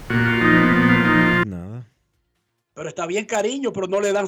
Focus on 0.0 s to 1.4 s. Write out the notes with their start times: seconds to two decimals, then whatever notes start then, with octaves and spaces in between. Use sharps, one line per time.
0.10 A#2 F#4
0.25 F4
0.41 F3 D#4
0.56 B3
0.73 A#2 B3
0.89 F4
1.05 F3 D#4
1.21 F4